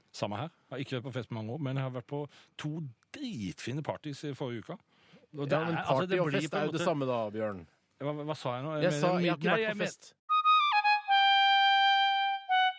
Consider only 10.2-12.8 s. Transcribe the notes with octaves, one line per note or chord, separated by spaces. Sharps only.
D#6
D#6
D6
G#5
G#5
G5
F#5